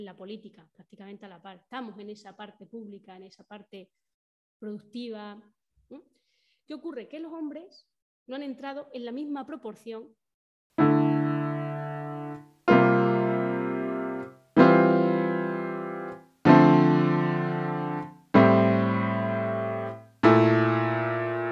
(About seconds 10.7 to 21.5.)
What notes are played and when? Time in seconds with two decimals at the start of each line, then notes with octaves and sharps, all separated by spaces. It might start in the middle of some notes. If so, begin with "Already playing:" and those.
10.78 D3 A3 E4
12.68 C3 G3 A#3 F4
14.57 E3 G3 C4 F4
16.45 D3 F3 A3 C4
18.34 A2 G3 C4
20.23 A#2 A3 E4